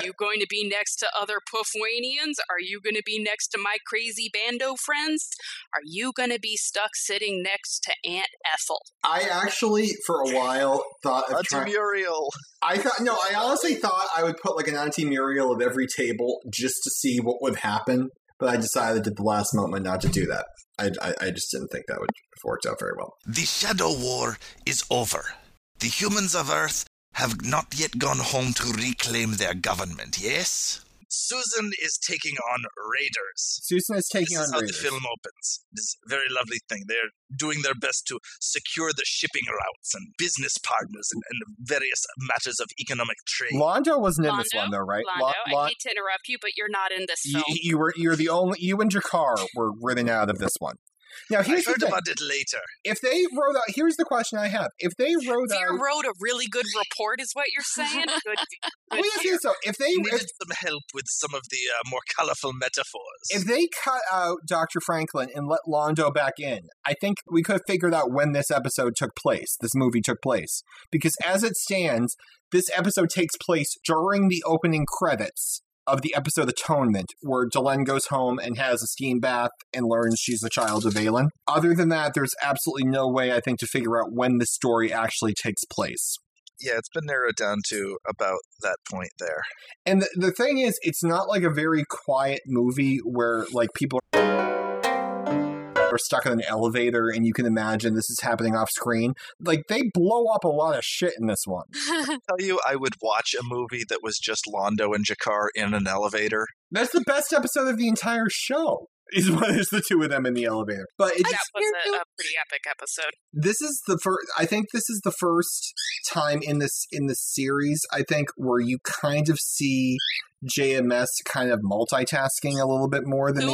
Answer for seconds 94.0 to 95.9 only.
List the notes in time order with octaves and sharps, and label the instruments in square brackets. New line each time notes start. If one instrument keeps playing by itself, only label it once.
[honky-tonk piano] G3 B4 C#5 [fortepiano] G#3 G#4 [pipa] D#4 F4
[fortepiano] F#4
[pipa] A#3 C4
[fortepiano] D3 D4
[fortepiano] B4 C#5 [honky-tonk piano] E5 F6 F#6